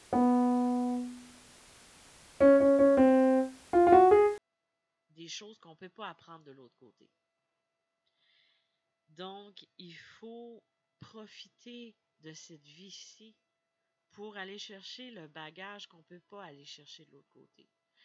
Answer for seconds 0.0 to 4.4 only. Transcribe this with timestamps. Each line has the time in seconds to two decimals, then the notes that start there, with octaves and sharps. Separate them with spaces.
0.13 B3
2.41 C#4
2.60 C#4
2.79 C#4
2.97 C4
3.73 F4
3.87 F4
3.92 F#4
4.11 G#4